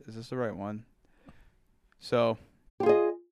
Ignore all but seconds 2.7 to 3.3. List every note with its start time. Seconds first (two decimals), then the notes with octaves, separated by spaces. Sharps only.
2.80 G4
2.83 F4
2.86 G#4
2.89 D#5